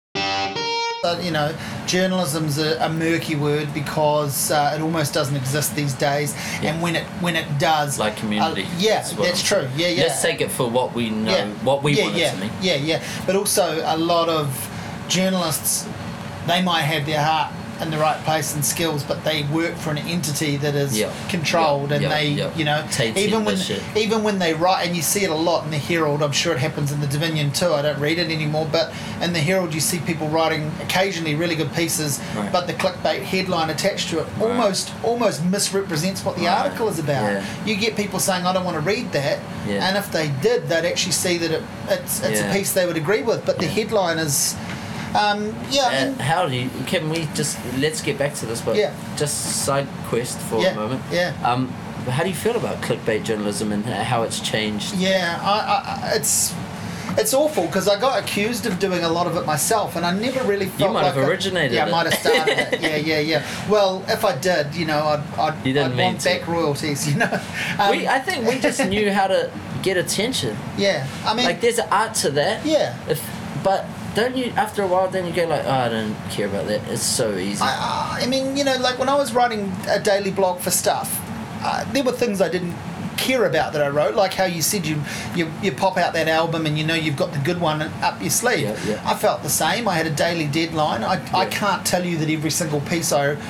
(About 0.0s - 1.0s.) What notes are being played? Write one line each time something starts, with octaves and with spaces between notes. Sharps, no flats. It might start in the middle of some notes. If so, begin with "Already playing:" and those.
D4 G4
A#4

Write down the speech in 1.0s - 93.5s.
Are, you know, journalism's a, a murky word because uh, it almost doesn't exist these days. Yeah. And when it when it does, like community. uh, yeah, That's that's true. Yeah, yeah. Let's take it for what we know, yeah. what we yeah, want yeah, it to mean. Yeah, yeah. But also, a lot of journalists, they might have their heart in the right place and skills, but they work for an entity that is Yeah, controlled, yeah, and yeah, they, you know, Tainted even when even when they write, and you see it a lot in the Herald. I'm sure it happens in the Dominion too. I don't read it anymore, but in the Herald, you see people writing occasionally really good pieces, Right. but the clickbait headline attached to it almost almost misrepresents what the Right. article is about. Yeah. You get people saying, "I don't want to read that," Yeah. and if they did, they'd actually see that it, it's it's Yeah. a piece they would agree with. But the headline is, um, yeah, I Uh, mean, how do you? Can we just let's get back to this, but Yeah. just side quest for Yeah, a moment. yeah. Um, how do you feel about clickbait journalism and how it's changed? yeah, I, I, I- it's. It's awful because I got accused of doing a lot of it myself, and I never really felt might like have I- originated yeah, I might have started it. Yeah, yeah, yeah. Well, if I did, you know, I'd, I'd, You didn't I'd mean want to. back royalties. You know, um, we, I think we just knew how to get attention. yeah. I mean, Like there's an art to that. yeah. If, but don't you? After a while, then you go like, oh, I don't care about that. It's so easy. I, I mean, you know, like when I was writing a daily blog for Stuff, uh, there were things I didn't care about that I wrote, like how you said you, you you pop out that album and you know you've got the good one up your sleeve. Yeah, yeah. I felt the same. I had a daily deadline. I, I can't tell you that every single piece I